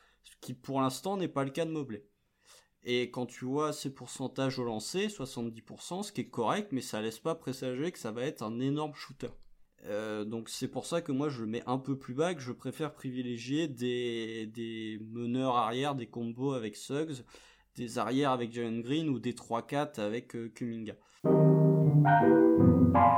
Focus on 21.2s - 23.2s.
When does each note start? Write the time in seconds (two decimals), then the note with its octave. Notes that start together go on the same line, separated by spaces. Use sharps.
21.24 D#3 F#3 C4 G4 A#4 D#5
21.86 D3
22.05 F5 G5 A#5 F#6 G6
22.20 A#3 E4 G4 B4
22.57 F#2 A#2 E3 F#3 B3 C4
22.94 D5 F5 G#5 A5 B5 C6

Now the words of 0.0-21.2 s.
Ce qui pour l'instant n'est pas le cas de Mobley. Et quand tu vois ces pourcentages au lancer, 70%, ce qui est correct, mais ça laisse pas présager que ça va être un énorme shooter. Euh, donc c'est pour ça que moi je le mets un peu plus bas, que je préfère privilégier des, des meneurs arrière, des combos avec Suggs, des arrières avec Jalen Green ou des 3-4 avec euh, Kuminga.